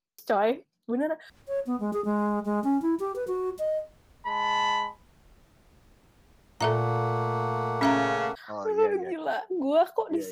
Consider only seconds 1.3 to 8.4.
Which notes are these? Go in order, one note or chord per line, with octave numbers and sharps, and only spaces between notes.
C#5
B3
G#3
G#4
G#3
G#3
C#4
E4
G4
B4
F#4
D#5
G#3 A5 B5
A#2 A3 A#3 A4 E5 F#5 A#5
C#3 C#4 E5 A#5